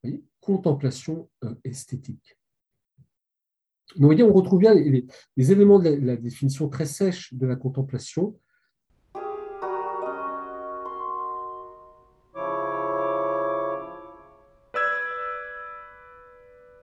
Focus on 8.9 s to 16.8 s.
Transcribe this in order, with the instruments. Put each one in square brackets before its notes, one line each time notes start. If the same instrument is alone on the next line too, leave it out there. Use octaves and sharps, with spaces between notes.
[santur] G4 G#4 F5
G3 F#4 A#4 D#6
C#4 D#5
C6
[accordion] C#3 F3 E4 C#5 D6
[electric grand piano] B4 D5 E6 G#6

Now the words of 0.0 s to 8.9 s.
contemplation euh, esthétique. Vous voyez, on retrouve bien les, éléments de la, définition très sèche de la contemplation,